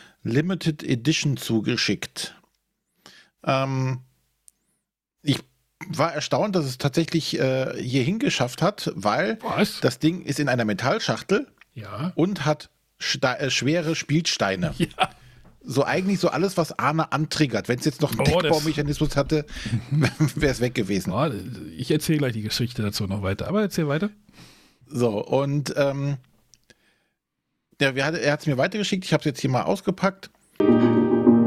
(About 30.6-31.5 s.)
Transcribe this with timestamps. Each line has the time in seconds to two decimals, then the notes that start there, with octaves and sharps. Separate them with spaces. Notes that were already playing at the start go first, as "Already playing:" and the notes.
Already playing: G#3 D#4 G4
30.68 A#2
30.83 A#2
30.97 A#2
31.11 A#2
31.26 A#2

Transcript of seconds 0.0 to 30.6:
Limited Edition zugeschickt. Ähm, war erstaunt, dass es tatsächlich äh, hier hingeschafft hat, weil Was? das Ding ist in einer Metallschachtel Ja. und hat äh, schwere Spielsteine. Ja. So eigentlich so alles, was Arne antriggert. Wenn es jetzt noch einen Oh, Deckbaumechanismus hatte, wäre es weg gewesen. Ja, ich erzähle gleich die Geschichte dazu noch weiter, aber erzähl weiter. So, und ähm, der, er hat es mir weitergeschickt, ich habe es jetzt hier mal ausgepackt.